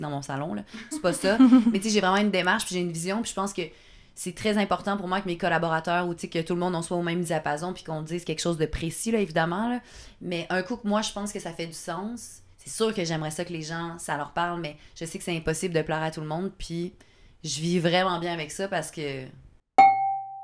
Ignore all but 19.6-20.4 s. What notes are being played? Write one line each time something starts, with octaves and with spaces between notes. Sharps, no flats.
G5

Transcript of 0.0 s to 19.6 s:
dans mon salon, là. C'est pas ça. Mais tu sais, j'ai vraiment une démarche, puis j'ai une vision, puis je pense que c'est très important pour moi que mes collaborateurs ou que tout le monde en soit au même diapason puis qu'on dise quelque chose de précis, là, évidemment. Là. Mais un coup que moi, je pense que ça fait du sens, c'est sûr que j'aimerais ça que les gens, ça leur parle, mais je sais que c'est impossible de plaire à tout le monde. Puis je vis vraiment bien avec ça parce que